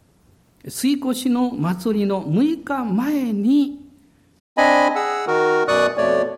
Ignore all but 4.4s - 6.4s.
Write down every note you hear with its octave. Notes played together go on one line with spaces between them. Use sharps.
C4 D4 D#5 G#5 B5
G#4 F#5 E6
D#3 F#4 A#4
F#2 B2 D5 C#6 D#6 F#6
F2 B2 A3 C#5 D5